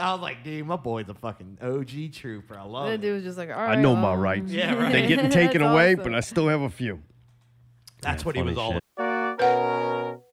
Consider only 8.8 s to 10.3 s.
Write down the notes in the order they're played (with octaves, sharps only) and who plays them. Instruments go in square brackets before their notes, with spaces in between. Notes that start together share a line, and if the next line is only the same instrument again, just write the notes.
[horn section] A#3 F#4 D5
[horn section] B2 C#4 A#4 [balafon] B4 F#5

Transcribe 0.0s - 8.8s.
I was like, dude, my boy's a fucking OG trooper. I love The it. dude was just like, all I right. know my well, rights. Yeah, right. They're getting taken That's away, awesome. but I still have a few. That's Yeah, what he was all shit.